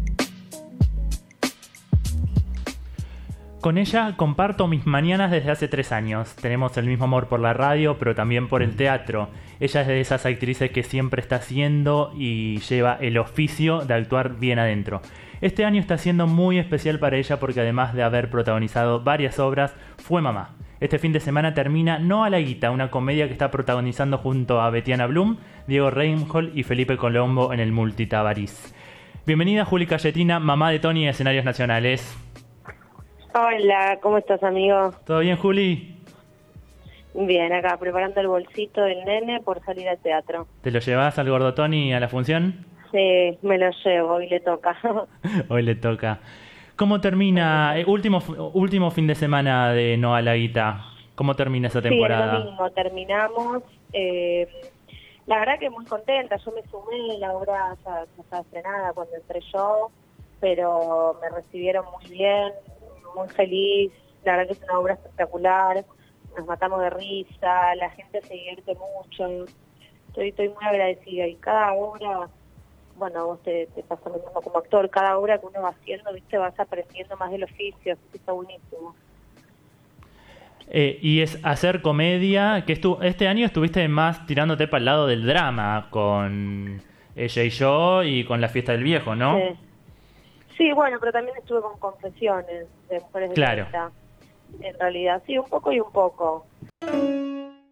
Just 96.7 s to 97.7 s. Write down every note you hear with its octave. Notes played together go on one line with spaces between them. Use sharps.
E4
D4
C#4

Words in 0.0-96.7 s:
Con ella comparto mis mañanas desde hace tres años. Tenemos el mismo amor por la radio, pero también por el teatro. Ella es de esas actrices que siempre está haciendo y lleva el oficio de actuar bien adentro. Este año está siendo muy especial para ella porque además de haber protagonizado varias obras, fue mamá. Este fin de semana termina No a la Guita, una comedia que está protagonizando junto a Betiana Blum, Diego Reinhold y Felipe Colombo en el Multitabarís. Bienvenida Juli Cayetina, mamá de Tony en Escenarios Nacionales. Hola, ¿cómo estás, amigo? ¿Todo bien, Juli? Bien, acá preparando el bolsito del nene por salir al teatro. ¿Te lo llevas al gordo Tony a la función? Sí, me lo llevo y le toca. Hoy le toca. ¿Cómo termina, eh, último, último fin de semana de No a la Guita? ¿Cómo termina esa Sí, el temporada? domingo terminamos. eh, la verdad que muy contenta. Yo me sumé, la obra ya, ya estaba estrenada cuando entré yo, pero me recibieron muy bien, muy feliz. La verdad que es una obra espectacular. Nos matamos de risa, la gente se divierte mucho. Estoy, estoy muy agradecida y cada obra, bueno, vos te, te pasa lo mismo como actor, cada obra que uno va haciendo, viste, vas aprendiendo más del oficio, así que está buenísimo. Eh, y es hacer comedia, que estu este año estuviste más tirándote para el lado del drama con ella y yo y con la fiesta del viejo, ¿no? Sí. Sí, bueno, pero también estuve con confesiones de mujeres de Claro. 30. En realidad, sí, un poco y un poco.